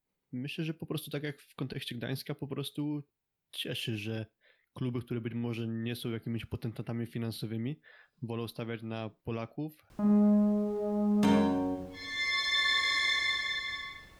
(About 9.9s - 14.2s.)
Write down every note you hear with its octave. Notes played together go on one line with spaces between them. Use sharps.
G#3
F#2 G5
C#6 A6 C7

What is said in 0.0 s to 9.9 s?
Myślę, że po prostu tak jak w kontekście Gdańska, po prostu cieszy, że kluby, które być może nie są jakimiś potentatami finansowymi, wolą stawiać na Polaków,